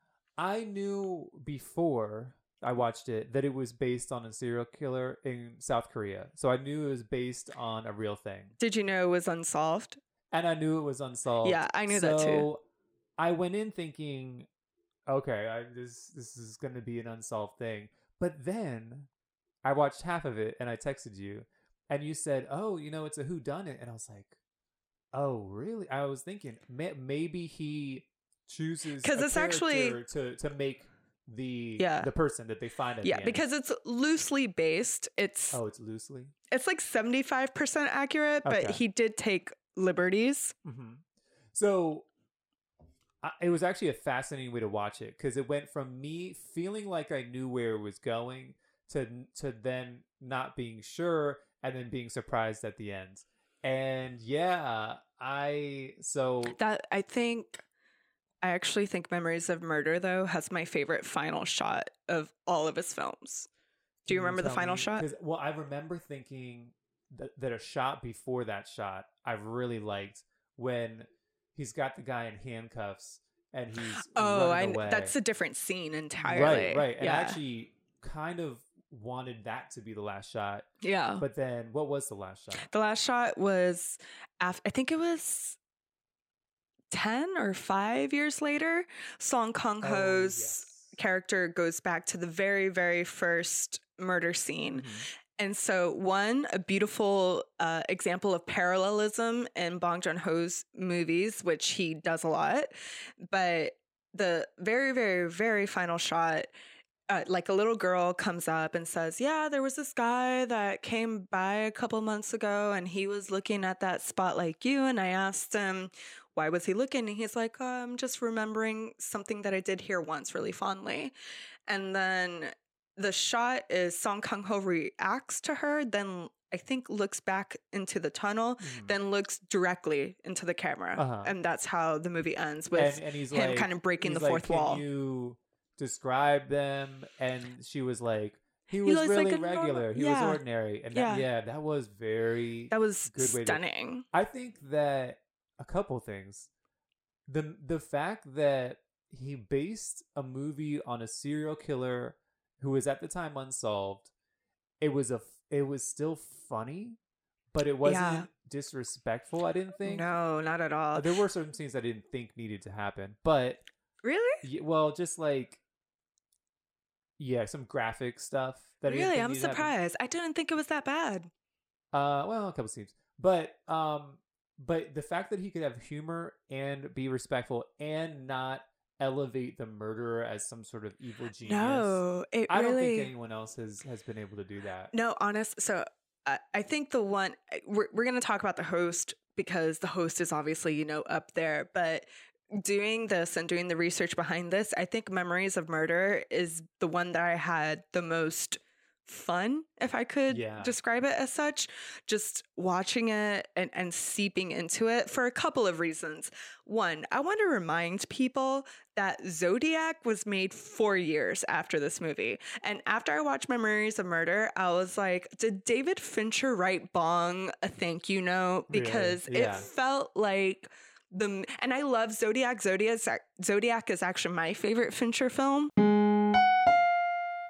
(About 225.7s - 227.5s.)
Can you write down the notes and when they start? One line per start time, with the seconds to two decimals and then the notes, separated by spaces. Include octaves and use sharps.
225.77 G#3
226.34 F#5
226.67 F5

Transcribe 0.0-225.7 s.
I knew before I watched it that it was based on a serial killer in South Korea. So I knew it was based on a real thing. Did you know it was unsolved? and I knew it was unsolved. Yeah, I knew that too. So I went in thinking, okay, I, this this is going to be an unsolved thing. But then I watched half of it and I texted you, and you said, "Oh, you know, it's a who done it," and I was like, "Oh, really?" I was thinking may- maybe he chooses because it's actually- to to make the Yeah. the person that they find the Yeah, end. because it's loosely based. It's oh, it's loosely. it's like 75% accurate, but he did take liberties. hmm So I, it was actually a fascinating way to watch it because it went from me feeling like I knew where it was going to to then not being sure and then being surprised at the end. And yeah, I so That I think I actually think Memories of Murder though has my favorite final shot of all of his films. Do you Can remember the final me- shot? Well, I remember thinking that, that a shot before that shot I really liked when he's got the guy in handcuffs and he's Oh, I, away. that's a different scene entirely. Right, right. And yeah. Actually kind of wanted that to be the last shot. yeah. But then what was the last shot? The last shot was, after, I think it was 10 or 5 years later. Song Kang Oh, Ho's yes. character goes back to the very, very first murder scene. Mhm. And so, one, a beautiful uh, example of parallelism in Bong Joon Ho's movies, which he does a lot. But the very, very, very final shot, uh, like a little girl comes up and says, Yeah, there was this guy that came by a couple months ago and he was looking at that spot like you. And I asked him, Why was he looking? And he's like, oh, I'm just remembering something that I did here once really fondly. And then the shot is Song Kang Ho reacts to her, then I think looks back into the tunnel, Mhm. then looks directly into the camera. Uh-huh. And that's how the movie ends with and, and he's him like, kind of breaking he's the like, fourth "Can wall. you describe them? And she was like, he was like really normal- regular. He yeah. was ordinary. And that, yeah, that was very that was good way to- stunning. I think that a couple things. The the fact that he based a movie on a serial killer who was at the time unsolved, it was a it was still funny, but it wasn't Yeah. disrespectful, I didn't think. No, not at all. There were certain scenes I didn't think needed to happen, but really? well, just like yeah, some graphic stuff that Really? I'm happen. surprised. I didn't think it was that bad. Uh, well, a couple scenes, but um, but the fact that he could have humor and be respectful and not elevate the murderer as some sort of evil genius. No, it I don't think anyone else has has been able to do that. No, honest. So I, I think the one we're we're to talk about the host because the host is obviously you know up there, but doing this and doing the research behind this, I think Memories of Murder is the one that I had the most fun, if I could Yeah. describe it as such. Just watching it and, and seeping into it for a couple of reasons. One, I want to remind people that Zodiac was made four years after this movie. And after I watched Memories of Murder, I was like, did David Fincher write Bong a thank you note? Really? Because Yeah. it felt like the and I love Zodiac. Zodiac Zodiac is actually my favorite Fincher film.